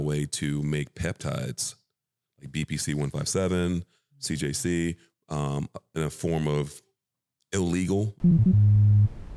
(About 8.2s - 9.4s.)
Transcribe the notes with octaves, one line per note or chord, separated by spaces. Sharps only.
F3
E3
A2
F#3
G#2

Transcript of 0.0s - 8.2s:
way to make peptides like BPC one five seven, CJC, um, in a form of illegal